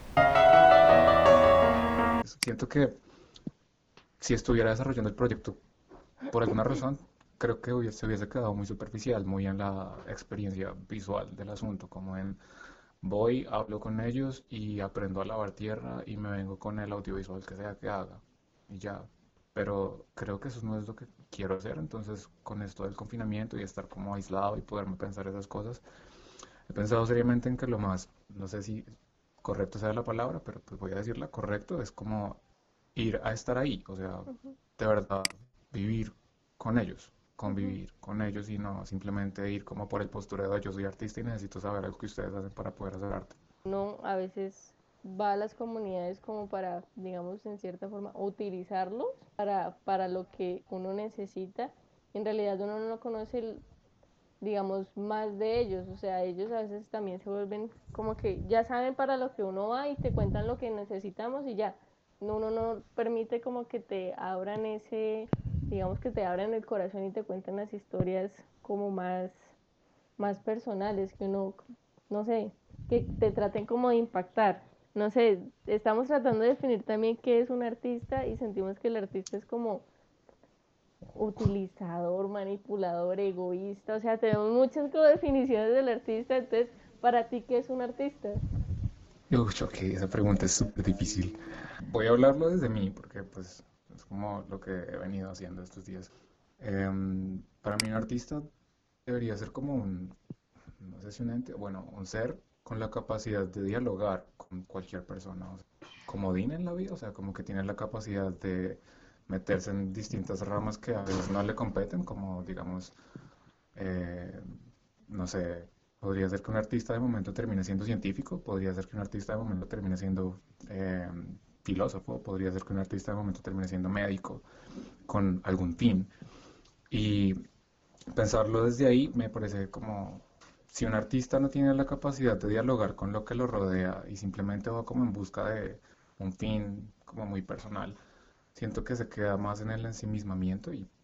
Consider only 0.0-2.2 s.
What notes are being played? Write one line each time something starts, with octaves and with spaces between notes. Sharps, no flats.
C#3 D#5 F5
E5 F#5
E3 E5 F#5
D5 E5
E2 C#5 D#5
D5
E2 C#5
C#5
A#3
A#3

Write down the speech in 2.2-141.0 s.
Siento que si estuviera desarrollando el proyecto por alguna razón, creo que hubiese, se hubiese quedado muy superficial, muy en la experiencia visual del asunto, como en voy, hablo con ellos y aprendo a lavar tierra y me vengo con el audiovisual que sea que haga y ya. Pero creo que eso no es lo que quiero hacer, entonces con esto del confinamiento y estar como aislado y poderme pensar esas cosas, he pensado seriamente en que lo más, no sé si correcto sea la palabra, pero pues voy a decirla correcto, es como ir a estar ahí, o sea, de verdad, vivir con ellos, convivir con ellos y no simplemente ir como por el postureo de yo soy artista y necesito saber algo que ustedes hacen para poder hacer arte. No, a veces va a las comunidades como para, digamos, en cierta forma, utilizarlos para, para lo que uno necesita. En realidad uno no conoce, digamos, más de ellos. O sea, ellos a veces también se vuelven como que ya saben para lo que uno va y te cuentan lo que necesitamos y ya. Uno no permite como que te abran ese digamos que te abran el corazón y te cuentan las historias como más, más personales, que uno, no sé, que te traten como de impactar. No sé, estamos tratando de definir también qué es un artista y sentimos que el artista es como utilizador, manipulador, egoísta, o sea, tenemos muchas como definiciones del artista, entonces, para ti, ¿qué es un artista? Uf, ok, esa pregunta es súper difícil. Voy a hablarlo desde mí, porque pues es como lo que he venido haciendo estos días. Em, para mí un artista debería ser como un, no sé si un ente, bueno, un ser con la capacidad de dialogar con cualquier persona, como Dean en la vida, o sea, como que tiene la capacidad de meterse en distintas ramas que a veces no le competen, como digamos, eh, no sé, podría ser que un artista de momento termine siendo científico, podría ser que un artista de momento termine siendo eh, filósofo, podría ser que un artista de momento termine siendo médico con algún fin. Y pensarlo desde ahí me parece como si un artista no tiene la capacidad de dialogar con lo que lo rodea y simplemente va como en busca de un fin como muy personal, siento que se queda más en el ensimismamiento y